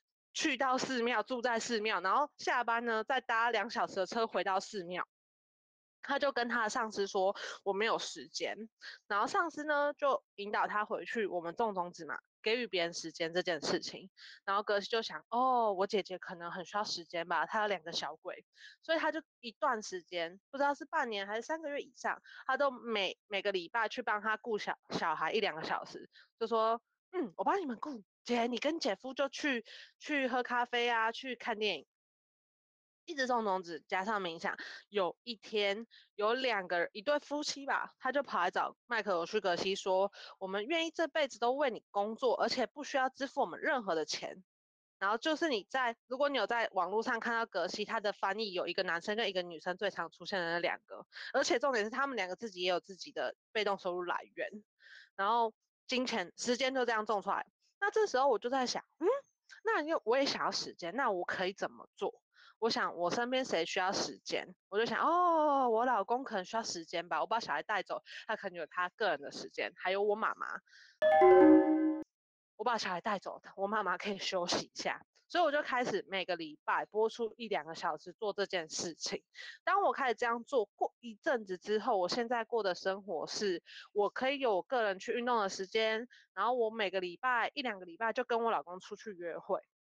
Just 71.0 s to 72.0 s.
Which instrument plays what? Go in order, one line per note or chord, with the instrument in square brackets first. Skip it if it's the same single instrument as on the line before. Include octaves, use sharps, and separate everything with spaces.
[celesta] D#5
G5
F#4
C#5
D#4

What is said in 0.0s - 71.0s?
去到寺庙，住在寺庙，然后下班呢再搭两小时的车回到寺庙。他就跟他的上司说：“我没有时间。”然后上司呢就引导他回去，我们种种子嘛，给予别人时间这件事情。然后格西就想：“哦，我姐姐可能很需要时间吧，她有两个小鬼，所以他就一段时间，不知道是半年还是三个月以上，他都每每个礼拜去帮他顾小小孩一两个小时，就说：‘嗯，我帮你们顾，姐，你跟姐夫就去去喝咖啡啊，去看电影。’”一直种种子，加上冥想。有一天，有两个，一对夫妻吧，他就跑来找麦克罗须格西说：“我们愿意这辈子都为你工作，而且不需要支付我们任何的钱。”然后就是你在，如果你有在网络上看到格西，他的翻译有一个男生跟一个女生最常出现的那两个，而且重点是他们两个自己也有自己的被动收入来源，然后金钱、时间就这样种出来。那这时候我就在想，嗯，那又我也想要时间，那我可以怎么做？我想，我身边谁需要时间，我就想，哦，我老公可能需要时间吧。我把小孩带走，他可能有他个人的时间。还有我妈妈，